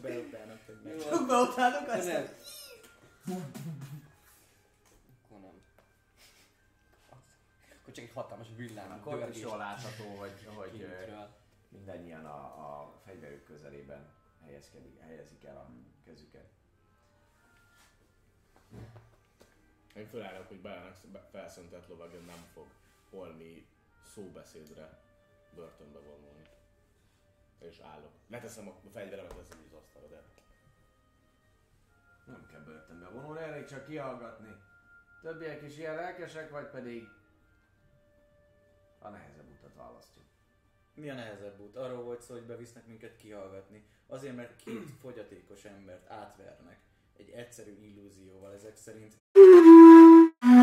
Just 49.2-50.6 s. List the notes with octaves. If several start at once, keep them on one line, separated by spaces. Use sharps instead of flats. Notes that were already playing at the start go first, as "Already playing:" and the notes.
G4
F#4
F4
E4
B3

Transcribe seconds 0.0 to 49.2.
be utána, hogy meg. Jó, Be utánok de nem. Akkor nem. Akkor csak egy hatalmas villám. Akkor is jól látható, hogy, hogy mindannyian a, a fegyverük közelében helyezkedik, helyezik el a kezüket. Én fölállok, hogy Bálának felszentett lovagja nem fog holmi szóbeszédre börtönbe vonulni. És állok. Leteszem a fegyveremet, teszem az asztalra, de Nem kell börtönbe vonulni, elég csak kihallgatni. Többiek is ilyen lelkesek, vagy pedig a nehezebb utat választjuk. Mi a nehezebb út? Arról volt szó, hogy bevisznek minket kihallgatni. Azért, mert két fogyatékos embert átvernek egy egyszerű illúzióval ezek szerint